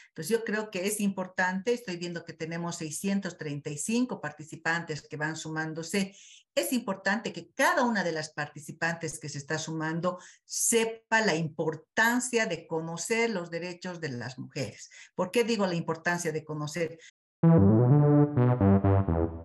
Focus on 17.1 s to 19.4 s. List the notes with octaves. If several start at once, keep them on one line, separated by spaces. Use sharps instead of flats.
E3
G2
A2
B2
D3
B2
G2
G2
E2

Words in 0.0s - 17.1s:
Entonces yo creo que es importante, estoy viendo que tenemos 635 participantes que van sumándose. Es importante que cada una de las participantes que se está sumando sepa la importancia de conocer los derechos de las mujeres. ¿Por qué digo la importancia de conocer?